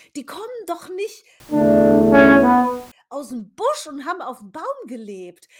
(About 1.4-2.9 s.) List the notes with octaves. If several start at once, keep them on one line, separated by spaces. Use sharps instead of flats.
E2 D3 A3 D4
C#4
B3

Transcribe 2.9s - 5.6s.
aus dem Busch und haben auf dem Baum gelebt.